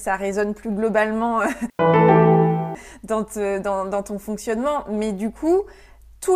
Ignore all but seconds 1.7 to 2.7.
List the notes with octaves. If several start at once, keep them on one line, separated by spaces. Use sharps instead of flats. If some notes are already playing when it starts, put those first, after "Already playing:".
E3 B4
A3 A4
E3 G4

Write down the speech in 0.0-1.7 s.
ça résonne plus globalement